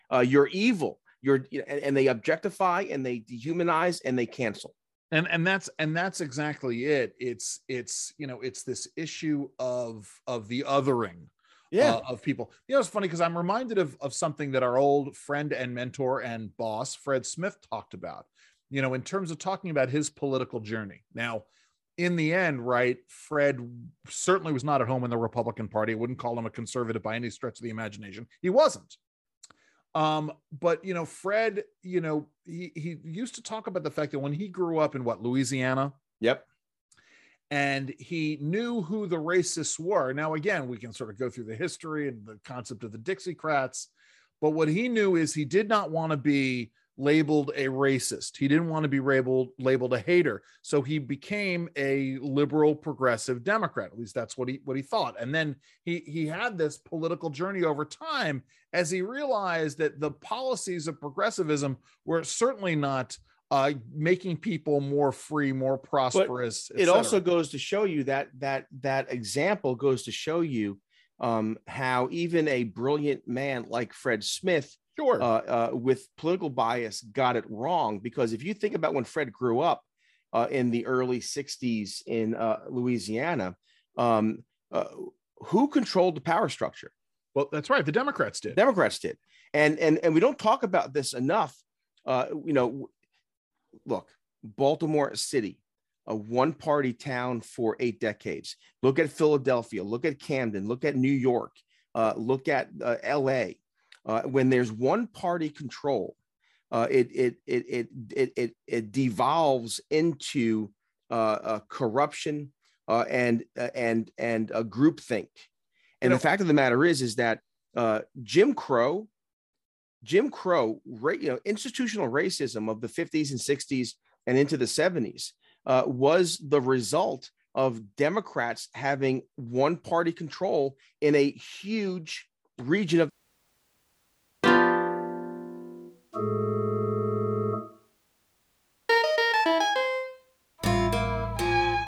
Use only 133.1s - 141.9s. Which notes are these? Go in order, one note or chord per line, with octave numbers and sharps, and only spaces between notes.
F3 B3 D4 F4 G4
A2 G#3 A3 F#4 G#4 A4
A#4
D#5
A#4
A5
E4
G#5
C5
A1 C3 G3 E4 F4
A#3
A#2 F3 G#5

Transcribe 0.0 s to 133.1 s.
Uh, you're evil. You're you know, and, and they objectify and they dehumanize and they cancel. and and that's and that's exactly it it's it's you know it's this issue of of the othering uh, of people you know it's funny because i'm reminded of of something that our old friend and mentor and boss fred smith talked about you know in terms of talking about his political journey now in the end right fred certainly was not at home in the republican party I wouldn't call him a conservative by any stretch of the imagination he wasn't um, but you know, Fred, you know, he he used to talk about the fact that when he grew up in what Louisiana, Yep. and he knew who the racists were. Now, again, we can sort of go through the history and the concept of the Dixiecrats, but what he knew is he did not want to be labeled a racist. He didn't want to be labeled labeled a hater. So he became a liberal progressive Democrat. At least that's what he what he thought. And then he he had this political journey over time as he realized that the policies of progressivism were certainly not uh, making people more free, more prosperous. It also goes to show you that that that example goes to show you um, how even a brilliant man like Fred Smith sure. Uh, uh, with political bias got it wrong. Because if you think about when Fred grew up uh, in the early 60s in uh, Louisiana, um, uh, who controlled the power structure? Well, that's right. The Democrats did. Democrats did. And, and, and we don't talk about this enough. Uh, you know, look, Baltimore City, a one party town for eight decades. Look at Philadelphia, look at Camden, look at New York, uh, look at uh, LA. Uh, when there's one party control, uh, it, it, it, it, it, it, it devolves into uh, corruption uh, and, and, and a groupthink. And you know, the fact of the matter is, is that Jim Crow, Jim Crow, you know, institutional racism of the 50s and 60s and into the 70s uh, was the result of Democrats having one party control in a huge region of